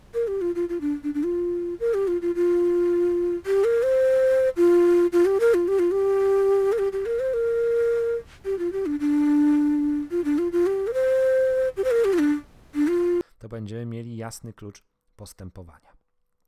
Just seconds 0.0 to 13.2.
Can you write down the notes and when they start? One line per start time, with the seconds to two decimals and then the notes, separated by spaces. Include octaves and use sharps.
0.14 A#4
0.28 G4
0.41 F4
0.55 F4
0.69 F4
0.81 D4
1.04 D4
1.14 D4
1.25 F4
1.80 A#4
1.94 G4
2.08 F4
2.22 F4
2.35 F4
3.46 G4
3.64 A#4
3.83 C5
4.57 F4
5.13 F4
5.26 G4
5.40 A#4
5.54 F4
5.68 G4
5.79 F4
5.91 G4
6.72 A#4
6.79 G4
6.92 G4
7.06 A#4
7.20 C5
7.34 A#4
8.45 G4
8.59 F4
8.72 G4
8.86 D4
9.00 D4
10.11 F4
10.25 D4
10.38 F4
10.52 F4
10.66 G4
10.87 A#4
10.94 C5
11.77 G4
11.84 C5
11.91 A#4
12.05 G4
12.13 F4
12.19 D4
12.75 D4
12.88 F4